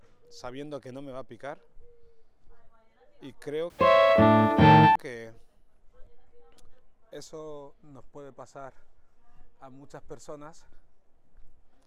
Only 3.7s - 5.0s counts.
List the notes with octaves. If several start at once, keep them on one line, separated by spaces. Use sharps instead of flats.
C5 C#5 E5
A2 D4
A2 D#3 G5 A5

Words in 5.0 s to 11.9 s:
que eso nos puede pasar a muchas personas